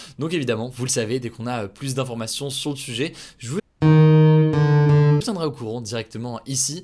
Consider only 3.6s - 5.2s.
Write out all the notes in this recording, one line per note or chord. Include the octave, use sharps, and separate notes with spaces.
D#3
D3
D3